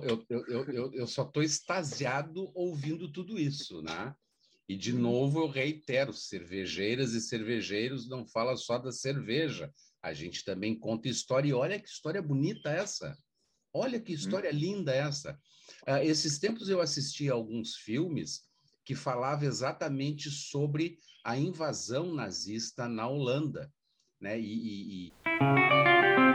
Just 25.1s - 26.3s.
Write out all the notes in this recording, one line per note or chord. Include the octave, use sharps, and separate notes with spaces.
E4
C#3
F#4
D5
F4
G4
C4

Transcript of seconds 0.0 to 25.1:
eu, eu, eu, eu só estou extasiado ouvindo tudo isso, né? E, de uhum. novo, eu reitero, cervejeiras e cervejeiros não falam só da cerveja. A gente também conta história. E olha que história bonita essa. Olha que história hum. linda essa. Uh, esses tempos eu assisti a alguns filmes que falava exatamente sobre a invasão nazista na Holanda. Né? E, e,